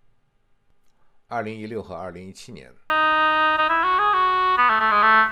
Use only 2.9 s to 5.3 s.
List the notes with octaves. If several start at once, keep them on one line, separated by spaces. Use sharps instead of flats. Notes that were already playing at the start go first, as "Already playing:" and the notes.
Already playing: D#4
D#4
E4
F#4
G#4
F#4
B3
A3
A3
G#3
A3